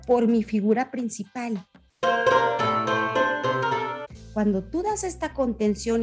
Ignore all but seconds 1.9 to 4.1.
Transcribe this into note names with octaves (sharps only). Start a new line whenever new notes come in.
A#3 C5
C5
D4 A#4
A2 A4
A3 C5
D4 C5
C3 C5
A#4
D4 A4